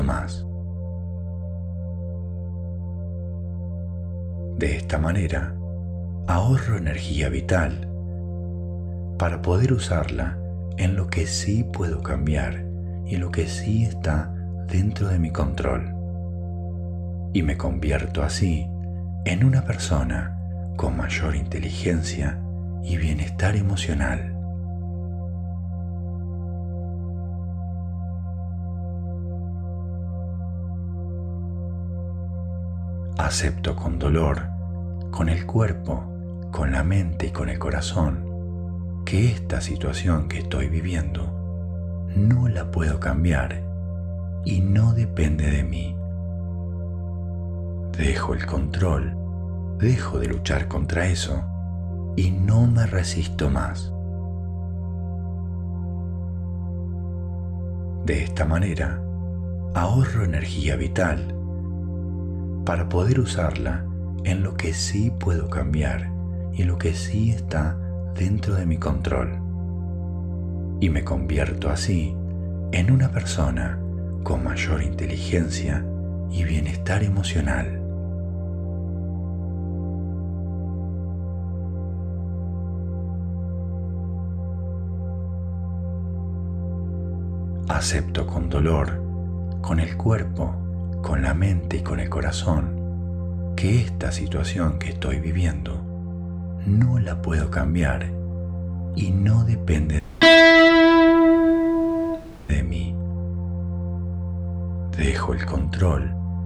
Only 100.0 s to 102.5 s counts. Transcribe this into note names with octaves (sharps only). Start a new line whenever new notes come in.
E4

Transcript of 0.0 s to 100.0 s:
más. De esta manera, ahorro energía vital para poder usarla en lo que sí puedo cambiar y lo que sí está dentro de mi control. Y me convierto así en una persona con mayor inteligencia y bienestar emocional. Acepto con dolor, con el cuerpo, con la mente y con el corazón, que esta situación que estoy viviendo no la puedo cambiar y no depende de mí. Dejo el control dejo de luchar contra eso y no me resisto más. De esta manera, ahorro energía vital para poder usarla en lo que sí puedo cambiar y lo que sí está dentro de mi control. Y me convierto así en una persona con mayor inteligencia y bienestar emocional. Acepto con dolor, con el cuerpo, con la mente y con el corazón que esta situación que estoy viviendo no la puedo cambiar y no depende